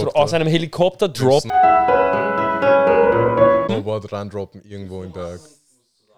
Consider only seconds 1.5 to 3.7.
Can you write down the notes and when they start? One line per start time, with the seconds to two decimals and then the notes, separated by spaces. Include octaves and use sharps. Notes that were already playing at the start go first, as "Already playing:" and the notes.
Already playing: G#4 F#5
1.63 E4 E5
1.88 C#4 B4
2.13 G#3
2.37 E4
2.62 C#4
2.87 G#3 A#4
3.03 B4
3.12 A#2
3.21 B4
3.37 E3 C#5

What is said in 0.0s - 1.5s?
Helikopter. Aus einem Helikopter droppen?